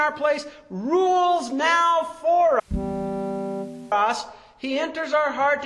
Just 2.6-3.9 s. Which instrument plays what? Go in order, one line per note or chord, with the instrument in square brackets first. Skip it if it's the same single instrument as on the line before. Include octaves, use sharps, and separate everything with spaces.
[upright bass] E3 B3 [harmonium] G3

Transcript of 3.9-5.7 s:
us, He enters our heart